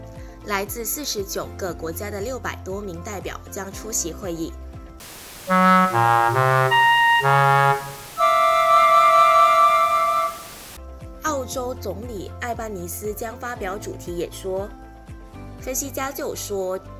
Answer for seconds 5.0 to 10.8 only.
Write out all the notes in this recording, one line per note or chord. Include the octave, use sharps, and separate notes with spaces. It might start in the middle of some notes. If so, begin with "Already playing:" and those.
F#3
A#2
C3
A#5
C#3
E5 F5 D6 E6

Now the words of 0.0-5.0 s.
来自四十九个国家的六百多名代表将出席会议。